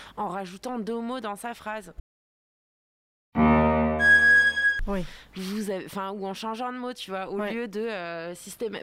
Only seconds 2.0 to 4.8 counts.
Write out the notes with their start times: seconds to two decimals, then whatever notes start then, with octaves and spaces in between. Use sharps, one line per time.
3.36 D#2
4.00 G#6